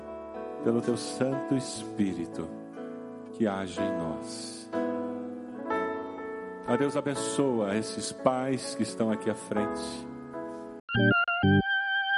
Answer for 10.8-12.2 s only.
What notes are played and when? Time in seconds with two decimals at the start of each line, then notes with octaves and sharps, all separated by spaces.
10.89 F6
10.94 A#2 G3 D4 G5 G6
11.11 F5 F6
11.28 F5 F6
11.43 G2 D3 G3 G5 G6